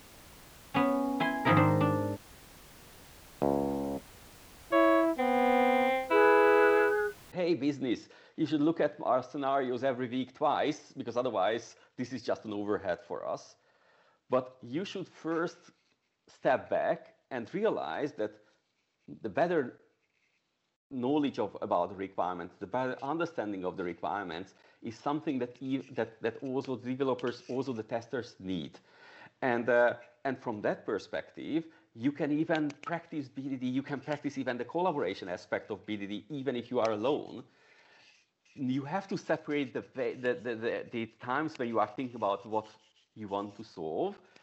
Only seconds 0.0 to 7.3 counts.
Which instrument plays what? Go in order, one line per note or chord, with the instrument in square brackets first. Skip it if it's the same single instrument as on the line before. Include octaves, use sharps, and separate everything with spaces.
[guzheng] B3 C#4
E4 G#5 C6
G#2 D#3 F3 D#4 E4 A#4
D#3 D4 C5
D4
[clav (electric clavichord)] C#2
[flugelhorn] E4 [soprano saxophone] C#5
[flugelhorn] B3 [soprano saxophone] C4
[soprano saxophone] E4 [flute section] G#4 F#6 [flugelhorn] B4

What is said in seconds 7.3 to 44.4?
hey, business, you should look at our scenarios every week twice, because otherwise this is just an overhead for us. But you should first step back and realize that the better knowledge of about the requirements, the better understanding of the requirements is something that that that also developers, also the testers need, and uh, and from that perspective, you can even practice BDD. You can practice even the collaboration aspect of BDD, even if you are alone. You have to separate the the, the, the, the times when you are thinking about what you want to solve,